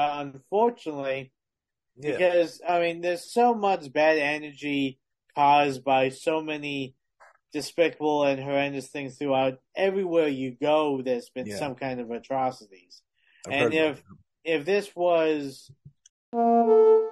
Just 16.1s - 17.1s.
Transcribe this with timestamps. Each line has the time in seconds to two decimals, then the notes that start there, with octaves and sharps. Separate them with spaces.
16.33 A#3
16.65 A4